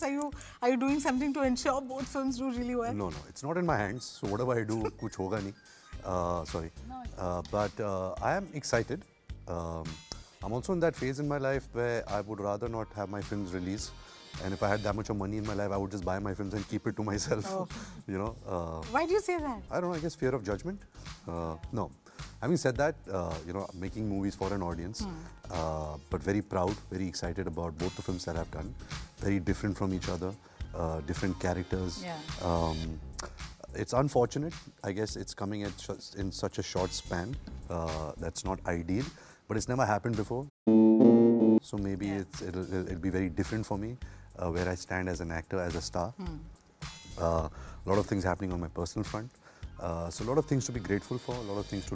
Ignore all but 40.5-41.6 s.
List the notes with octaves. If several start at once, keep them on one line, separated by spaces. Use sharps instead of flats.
A2
C3
A#2
A2